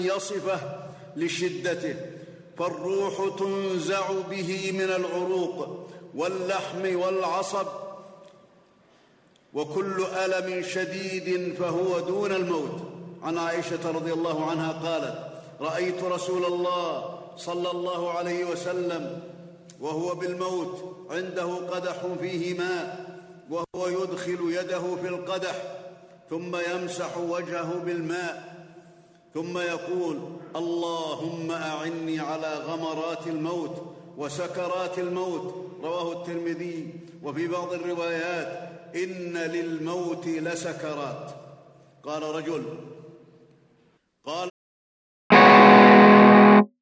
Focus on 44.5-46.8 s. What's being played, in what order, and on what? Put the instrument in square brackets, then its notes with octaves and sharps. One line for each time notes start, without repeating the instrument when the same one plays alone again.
[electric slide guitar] G#3 B3 F#4 C#5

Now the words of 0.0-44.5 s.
يصفه لشدته. فالروح تنزع به من العروق واللحم والعصب وكل ألم شديد فهو دون الموت. عن عائشة رضي الله عنها قالت رأيت رسول الله صلى الله عليه وسلم وهو بالموت عنده قدح فيه ماء وهو يدخل يده في القدح ثم يمسح وجهه بالماء ثم يقول اللهم أعني على غمرات الموت وسكرات الموت رواه الترمذي وفي بعض الروايات إن للموت لسكرات قال رجل قال